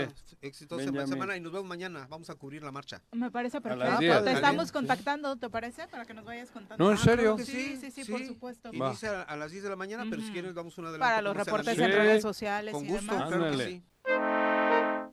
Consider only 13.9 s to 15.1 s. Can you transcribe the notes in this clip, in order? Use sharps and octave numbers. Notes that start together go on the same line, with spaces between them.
A3 C4 D#4 C5
A#4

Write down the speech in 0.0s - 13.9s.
una exitosa Benjamín. semana y nos vemos mañana. Vamos a cubrir la marcha. Me parece las perfecto. 10. Te estamos contactando, ¿te parece? Para que nos vayas contando. No, ¿en Ah, serio? que Sí, sí, sí, por supuesto. Dice a, a las 10 de la mañana, pero si quieres damos una de la Para los reportes en Sí. redes sociales Con y gusto, demás. claro que sí.